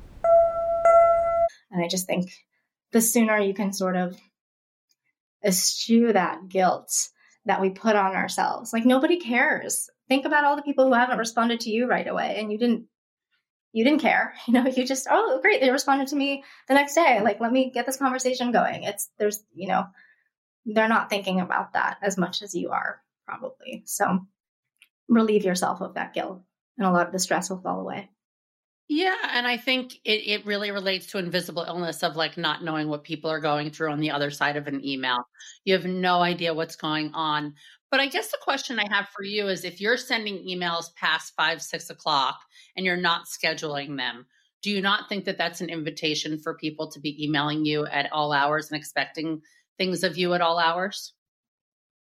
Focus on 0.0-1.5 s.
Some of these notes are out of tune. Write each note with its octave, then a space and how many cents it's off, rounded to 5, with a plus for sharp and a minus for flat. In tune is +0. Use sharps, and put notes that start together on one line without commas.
E5 +35
E5 +45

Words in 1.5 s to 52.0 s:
And I just think the sooner you can sort of eschew that guilt that we put on ourselves. Like nobody cares. Think about all the people who haven't responded to you right away and you didn't you didn't care. You know, you just, oh, great. They responded to me the next day. Like, let me get this conversation going. It's, there's, you know, they're not thinking about that as much as you are probably. So relieve yourself of that guilt and a lot of the stress will fall away. Yeah, and I think it, it really relates to invisible illness of like not knowing what people are going through on the other side of an email. You have no idea what's going on. But I guess the question I have for you is if you're sending emails past five, six o'clock and you're not scheduling them, do you not think that that's an invitation for people to be emailing you at all hours and expecting things of you at all hours?